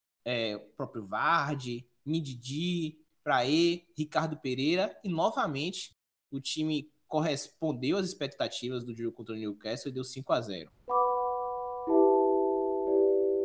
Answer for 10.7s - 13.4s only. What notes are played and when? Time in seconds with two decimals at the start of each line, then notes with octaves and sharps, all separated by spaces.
10.88 B4 F#5 B5 D6
11.87 E4 G4 B4 E5 A5
12.87 E4 G4 B4 D5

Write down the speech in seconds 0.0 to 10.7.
é, o próprio Vardy, Nididi, Praê, Ricardo Pereira e novamente o time correspondeu às expectativas do jogo contra o Newcastle e deu 5 a 0